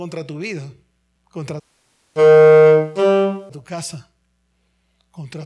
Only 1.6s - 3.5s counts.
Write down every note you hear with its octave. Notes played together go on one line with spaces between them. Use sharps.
D#3
G3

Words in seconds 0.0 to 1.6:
contra tu vida, contra